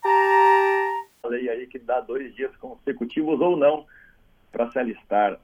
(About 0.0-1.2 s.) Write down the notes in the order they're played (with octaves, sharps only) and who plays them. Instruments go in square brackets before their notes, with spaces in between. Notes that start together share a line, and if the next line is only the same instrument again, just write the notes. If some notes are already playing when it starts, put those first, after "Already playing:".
[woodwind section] G4 A5 A#5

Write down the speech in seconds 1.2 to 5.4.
lei aí que dá dois dias consecutivos ou não para se alistar